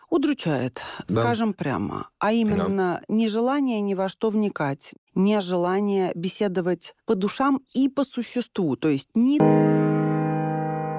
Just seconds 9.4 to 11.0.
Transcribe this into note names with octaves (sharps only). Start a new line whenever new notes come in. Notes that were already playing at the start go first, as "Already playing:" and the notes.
Already playing: D#3 G#3 B3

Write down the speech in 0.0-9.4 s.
удручает, да. скажем прямо. А именно да. нежелание ни во что вникать, нежелание беседовать по душам и по существу. То есть не